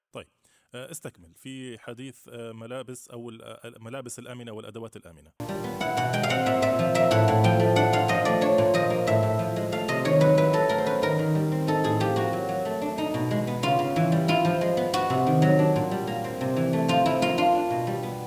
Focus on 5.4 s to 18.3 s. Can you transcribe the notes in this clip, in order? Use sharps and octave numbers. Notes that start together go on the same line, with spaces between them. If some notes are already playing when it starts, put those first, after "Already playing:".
Already playing: A#2 D4
G3
B3
E4 F#5
B2 F#5
G#3 G5
F5
C4 F#5
A#2 E5
A#2 E5
F3
A#3 E5
A2 F#5
A2
F3 G5
A3
D4 F#5
A#2 F5
F3 D#5
A3 D5
D4 C#5
A#2
F3 D#5
A#3
A2 E5
A2
F3
G#3
A3 F5
C3 D#5
D#3 C#5
F#3 B4
E4 B4
F#3 A4
A3 A#4
C5
C#4 B4
D#3 A#4
D#3
G3
C4
D#4 A4
A2 G#4
F3 G4
A#3 F#4
F#3
F#3
A3
D4
D#4
B2
G#3
B3
C#3 F4
C#3
E3
G3
E4 F4
F3
G#3
B3
B3 F#4
C3
D#3
F#3
D4
A#2
G3
A#3
C4
C3
E3
A3
F3 F4
F3 E4
A#3 F4
D4 F4
D4
B2
G3
B3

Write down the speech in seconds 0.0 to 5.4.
طيب آه، استكمل. في حديث ملابس أو الملابس الأمنة والأدوات الأمنة.